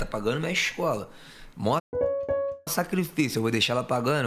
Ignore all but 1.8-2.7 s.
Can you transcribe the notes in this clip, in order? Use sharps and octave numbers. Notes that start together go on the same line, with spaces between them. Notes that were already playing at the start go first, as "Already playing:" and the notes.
B4
C#5
C#5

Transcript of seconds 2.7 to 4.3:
sacrifício, eu vou deixar ela pagando.